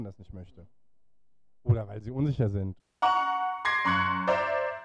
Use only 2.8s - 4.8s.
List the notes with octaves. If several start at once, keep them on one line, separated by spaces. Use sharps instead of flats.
F#5 A#5 C#6
C6 D6 G#6 A#6 C7
F#2 C6 C#6 F#6 G#6 C#7
C5 D5 E5 A#5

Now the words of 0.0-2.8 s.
das nicht möchte. Oder weil sie unsicher sind.